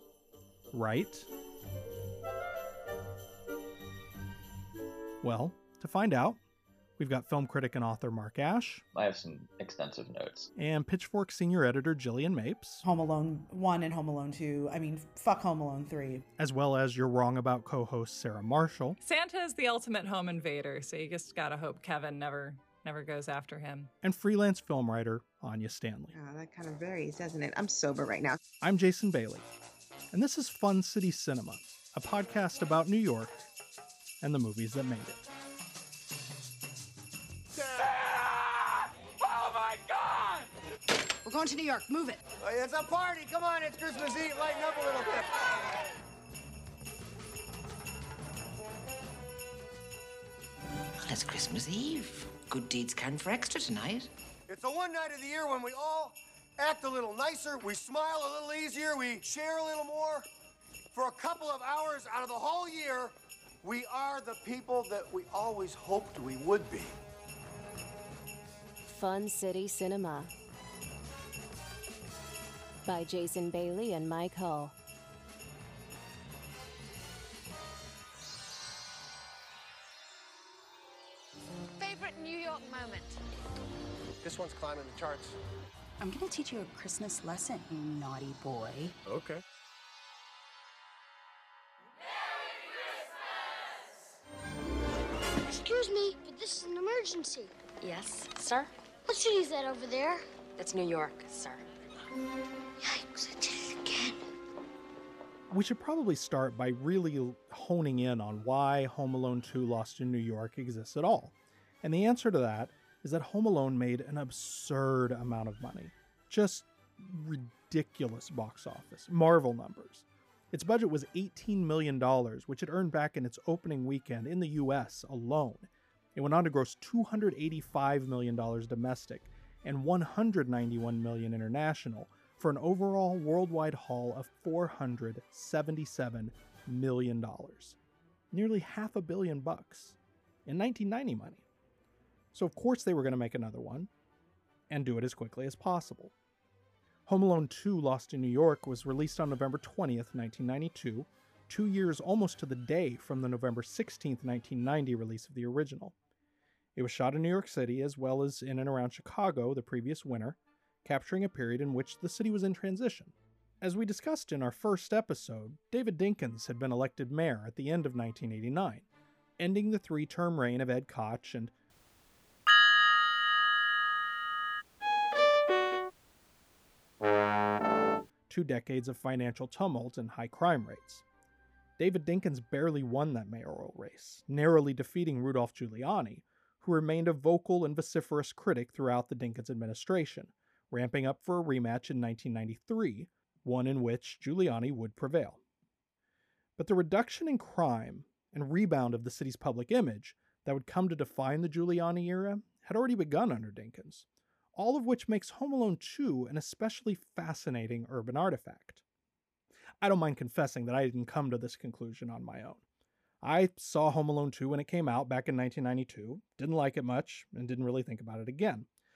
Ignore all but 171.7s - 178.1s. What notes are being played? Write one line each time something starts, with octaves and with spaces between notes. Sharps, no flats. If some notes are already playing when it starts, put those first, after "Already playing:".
D#6 F6 G#6 A#6 F#7
G#5
D5
F#4
G#2
A1 G2 A3 A4